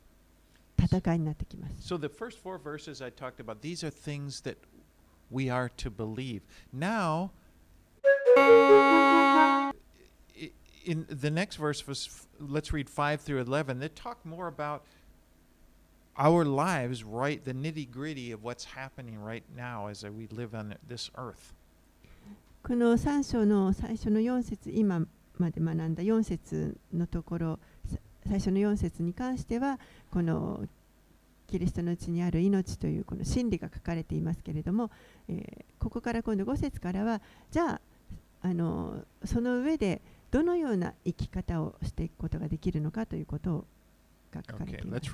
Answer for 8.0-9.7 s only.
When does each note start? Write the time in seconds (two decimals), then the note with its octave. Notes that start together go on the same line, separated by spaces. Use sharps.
8.04 C#5
8.25 B4
8.37 C#4
8.46 A#4
8.68 G#4
8.89 E4
9.10 E4
9.32 D#4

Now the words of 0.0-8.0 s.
戦いになってきます。So the first four verses I talked about, these are things that we are to believe. Now,